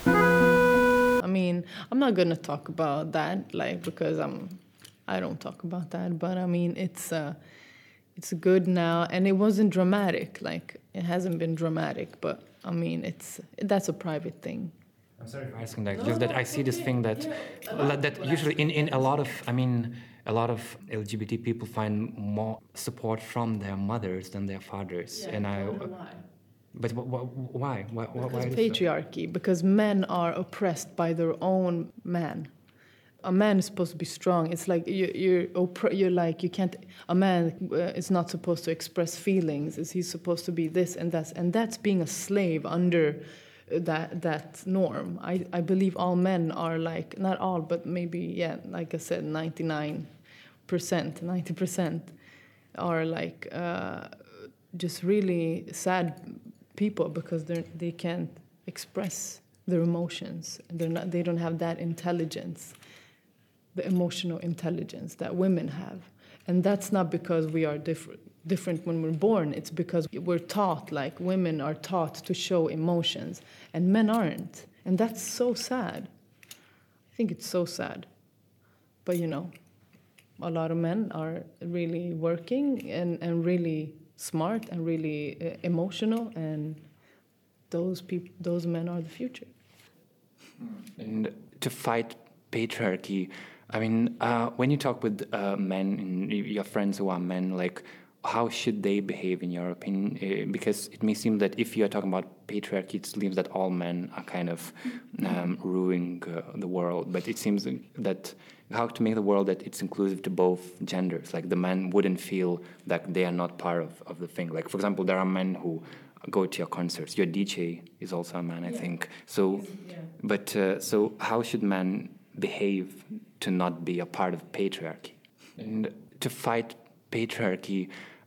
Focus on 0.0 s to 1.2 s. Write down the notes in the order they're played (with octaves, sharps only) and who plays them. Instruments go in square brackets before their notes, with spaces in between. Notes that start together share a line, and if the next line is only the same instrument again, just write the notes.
[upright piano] F3 [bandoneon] B4
[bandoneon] G#4
B4
[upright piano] B3
B3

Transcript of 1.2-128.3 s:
I mean, I'm not gonna talk about that, like because I'm, I don't talk about that. But I mean, it's uh, it's good now, and it wasn't dramatic. Like it hasn't been dramatic, but I mean, it's that's a private thing. I'm sorry for asking that, just that I see this thing that that usually in, in a lot of I mean a lot of LGBT people find more support from their mothers than their fathers, and I. Uh, but wh- wh- why? Why? Why? Because why is that? patriarchy, because men are oppressed by their own man. A man is supposed to be strong. It's like you, you're oppre- you're like you can't. A man uh, is not supposed to express feelings. Is he's supposed to be this and that, and that's being a slave under uh, that that norm. I I believe all men are like not all, but maybe yeah, like I said, ninety nine percent, ninety percent are like uh, just really sad people because they they can't express their emotions. They're not. They don't have that intelligence, the emotional intelligence that women have, and that's not because we are different. Different when we're born. It's because we're taught, like women are taught to show emotions, and men aren't, and that's so sad. I think it's so sad, but you know, a lot of men are really working and, and really smart and really uh, emotional and those people those men are the future and to fight patriarchy i mean uh, when you talk with uh, men and your friends who are men like how should they behave in your opinion? Uh, because it may seem that if you are talking about patriarchy it seems that all men are kind of um, ruining uh, the world. But it seems that how to make the world that it's inclusive to both genders like the men wouldn't feel that they are not part of, of the thing. Like for example there are men who go to your concerts. Your dj is also a man i think. So but uh, so how should men behave to not be a part of patriarchy and to fight patriarchy